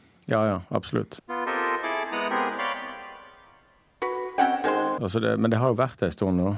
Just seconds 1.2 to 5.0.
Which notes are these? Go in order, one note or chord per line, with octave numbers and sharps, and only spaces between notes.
B3 F4
C4 F4 G4 A4 A#4 D#5
E4 G#4 A4 D6
G#3 B3 E4 F#5 A#5 D#6
G#3 B3 C4 G4 G#4 A#4
C#5 D5 F5 G5 B5 C6
F#4 B4
C4 C#4 F#5 G5
D#3 G#3 C5 C6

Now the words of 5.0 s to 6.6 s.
Altså det, men det har jo vært det en stund nå.